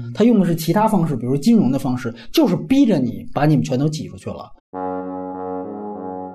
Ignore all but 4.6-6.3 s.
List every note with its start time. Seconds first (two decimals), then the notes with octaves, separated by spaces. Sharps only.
4.73 F#2
5.03 F#2
5.34 F#2
5.64 G#2
5.94 F#2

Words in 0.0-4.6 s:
他用的是其他方式，比如金融的方式，就是逼着你把你们全都挤出去了。